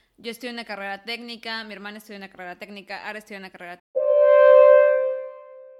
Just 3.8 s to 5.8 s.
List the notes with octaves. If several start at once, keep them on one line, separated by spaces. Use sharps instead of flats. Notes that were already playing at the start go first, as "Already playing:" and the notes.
C5 D5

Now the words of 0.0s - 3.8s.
Yo estudié una carrera técnica, mi hermana estudió una carrera técnica, Ara estudió una carrera